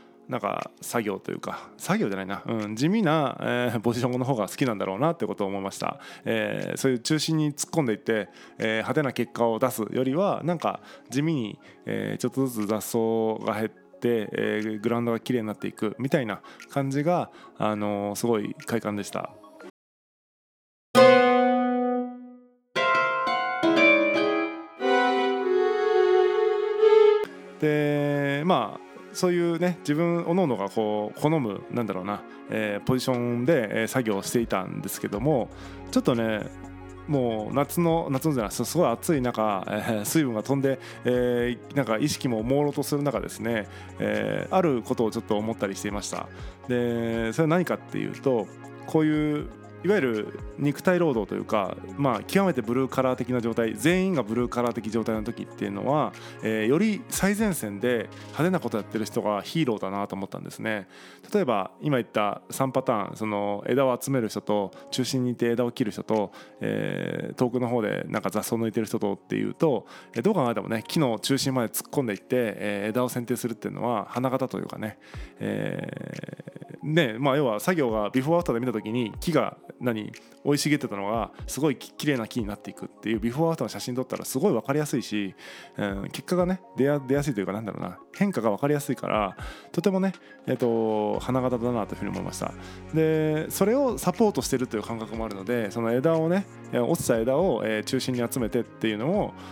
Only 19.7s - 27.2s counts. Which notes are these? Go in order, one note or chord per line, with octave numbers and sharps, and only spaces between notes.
B3 C5
A#4 C5 E5 F5
C5
F5 F#5
G#3 E4
D#4 C#5 D5 D6
E4 G#4 G5
C4 G4 B4 F#5 B5
F#4 G#4 A4
G#4 A4